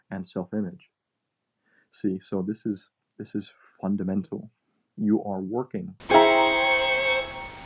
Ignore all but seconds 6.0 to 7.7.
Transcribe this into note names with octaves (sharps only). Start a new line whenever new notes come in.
E4 G#4 C5 G5 A#5 C#6